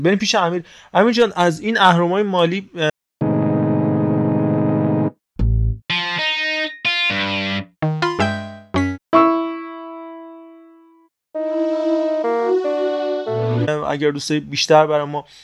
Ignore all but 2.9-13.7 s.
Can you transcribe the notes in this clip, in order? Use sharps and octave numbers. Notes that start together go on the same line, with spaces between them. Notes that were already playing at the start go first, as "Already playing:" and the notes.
A2 C3 D#3 G#3 B3 D#4
A1
F3
D#4
F4
G2
D#3
F4 B5 C6
G2 G#3 E5 G5 G6
F#2 C#4 B6
E4 C#6 E6
D#4 E4
A#3 F#4
D4
A#2 A3 B3 D4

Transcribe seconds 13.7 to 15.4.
اگر دوست بیشتر برای ما